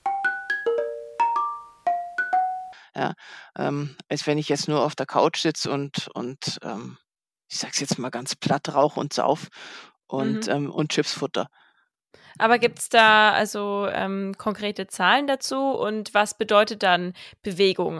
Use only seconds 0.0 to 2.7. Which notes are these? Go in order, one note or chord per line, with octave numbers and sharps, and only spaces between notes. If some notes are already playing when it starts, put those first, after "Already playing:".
G5
F#6
G#6
A#4
D5
A#5
D6
F5
F#6
F#5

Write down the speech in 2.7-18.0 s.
ja, ähm, als wenn ich jetzt nur auf der Couch sitze und und ähm, ich sag's jetzt mal ganz platt, Rauch und Sauf und, mhm. ähm, und Chipsfutter. Aber gibt's da also ähm, konkrete Zahlen dazu und was bedeutet dann Bewegung?